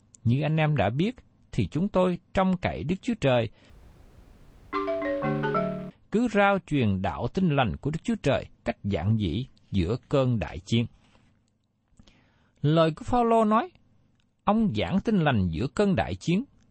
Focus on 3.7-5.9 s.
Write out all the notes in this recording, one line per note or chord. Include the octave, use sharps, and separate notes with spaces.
D4 G4 C6 D6
E5
D4 C#5
D3 A3 D4 G4
F#4 G#4 A5
F#3 E5